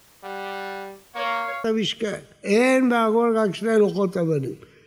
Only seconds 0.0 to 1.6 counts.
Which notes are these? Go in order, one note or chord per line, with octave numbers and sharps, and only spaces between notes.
G3 F#5
A#3 C#5 F5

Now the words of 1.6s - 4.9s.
המשכן, אין בארון רק שני לוחות אבנים.